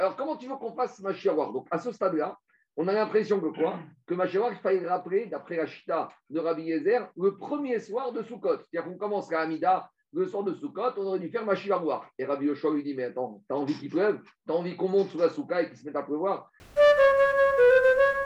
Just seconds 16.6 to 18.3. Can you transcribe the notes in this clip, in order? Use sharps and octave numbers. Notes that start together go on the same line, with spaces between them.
D5
C#5
C#5
C#5
B4
C5
C5
C#5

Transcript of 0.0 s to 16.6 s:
Alors, comment tu veux qu'on fasse Machiawar Donc, à ce stade-là, on a l'impression que quoi? Que Machiawar, il fallait rappeler, d'après la chita de Rabbi Yezer, le premier soir de Soukot. C'est-à-dire qu'on commence la Hamida le soir de Soukot, on aurait dû faire Machiawar. Et Rabbi Yoshua lui dit Mais attends, t'as envie qu'il pleuve? T'as envie qu'on monte sous la souka et qu'il se mette à pleuvoir?